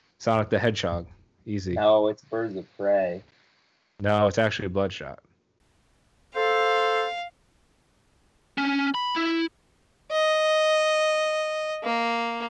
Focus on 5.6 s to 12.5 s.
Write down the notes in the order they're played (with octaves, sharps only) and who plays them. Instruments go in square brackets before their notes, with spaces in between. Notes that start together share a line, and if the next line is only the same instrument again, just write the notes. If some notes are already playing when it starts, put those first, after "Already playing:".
[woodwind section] A4 C5 [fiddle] F5
[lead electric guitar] C#4
B5
E4
[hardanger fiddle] D#5
A#3